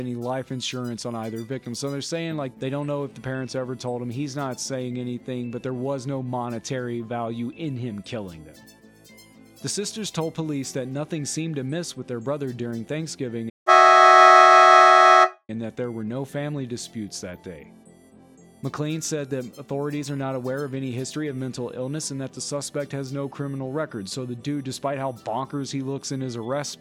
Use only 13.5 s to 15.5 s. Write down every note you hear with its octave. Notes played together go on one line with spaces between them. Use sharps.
F#4 D#5 E5 G#5